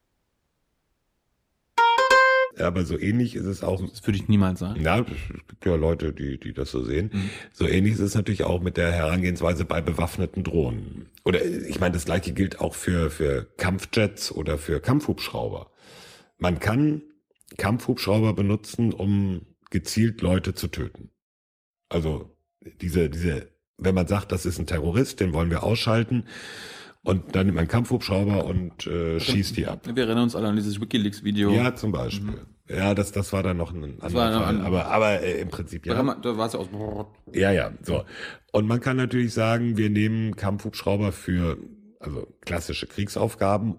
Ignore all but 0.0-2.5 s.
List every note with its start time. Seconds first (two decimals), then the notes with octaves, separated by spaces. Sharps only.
1.78 A#4
1.98 C5
2.10 C5